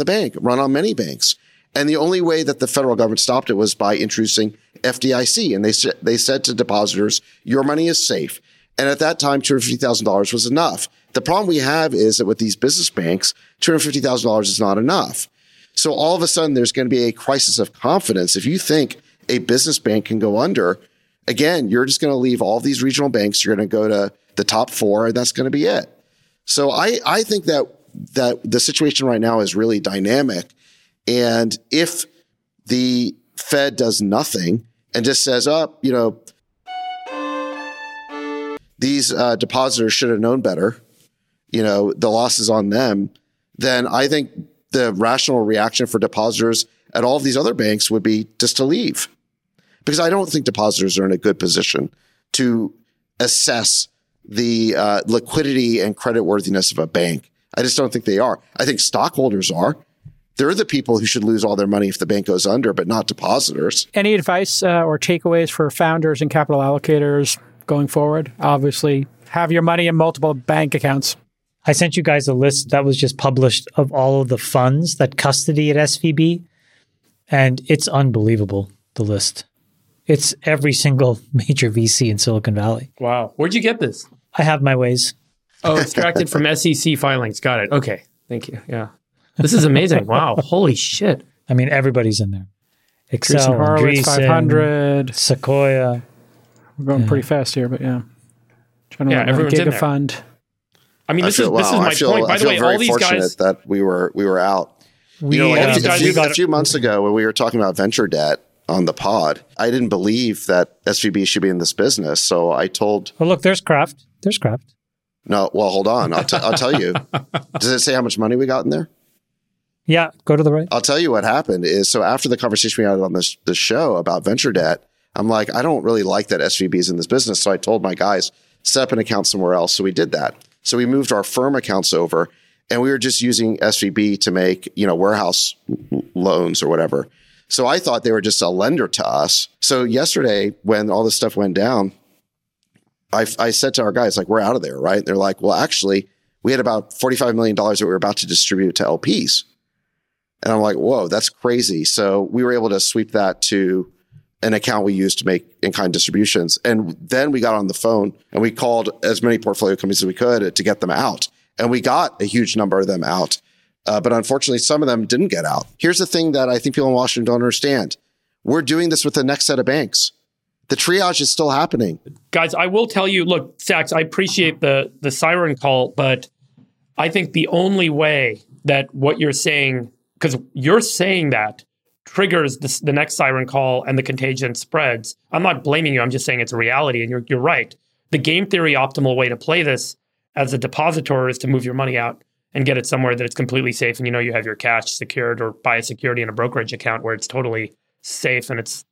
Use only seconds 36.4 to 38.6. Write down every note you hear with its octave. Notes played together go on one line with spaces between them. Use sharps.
F#5
D4 C5
A5
D4 A4